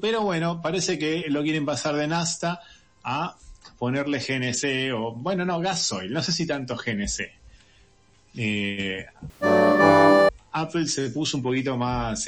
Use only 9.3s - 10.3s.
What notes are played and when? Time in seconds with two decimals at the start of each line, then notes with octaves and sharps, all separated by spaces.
9.42 G2 F#3 A3 D5
9.78 G2 E3 G3 D5